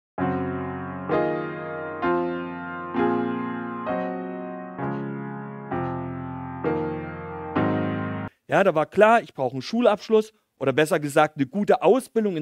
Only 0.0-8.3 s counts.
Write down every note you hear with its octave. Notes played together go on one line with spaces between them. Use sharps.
F#2 C#3 F#3 C4 F#4
D#3 A#3 F4 G#4 D#5
F3 C4 F4
A#2 F3 C4 F4 G#4
F#3 C4 F#4 C5 D#5
C#3 F3 G#3
F2 C3 F3
F2 D#3 A#3
G#2 D#3 F#3 C4 D#4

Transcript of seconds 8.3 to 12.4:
Ja, da war klar, ich brauche einen Schulabschluss oder besser gesagt eine gute Ausbildung in